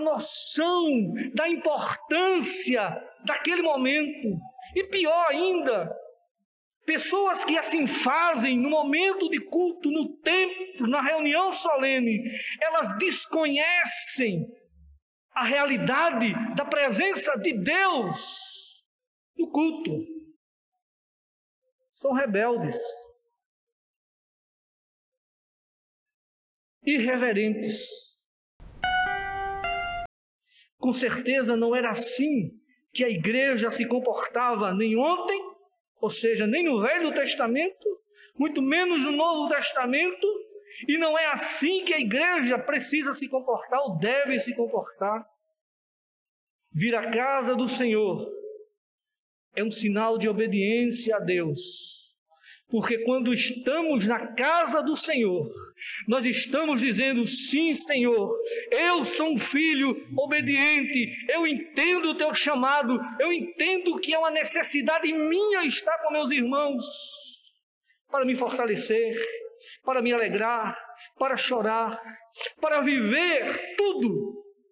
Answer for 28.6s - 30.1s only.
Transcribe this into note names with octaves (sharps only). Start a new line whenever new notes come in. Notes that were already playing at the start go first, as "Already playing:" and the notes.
F#5
G4
F5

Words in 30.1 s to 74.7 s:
Com certeza não era assim que a igreja se comportava nem ontem, ou seja, nem no Velho Testamento, muito menos no Novo Testamento, E não é assim que a igreja precisa se comportar ou deve se comportar. Vir à casa do Senhor é um sinal de obediência a Deus. Porque quando estamos na casa do Senhor, nós estamos dizendo: sim, Senhor, eu sou um filho obediente, eu entendo o teu chamado, eu entendo que é uma necessidade minha estar com meus irmãos para me fortalecer, para me alegrar, para chorar, para viver tudo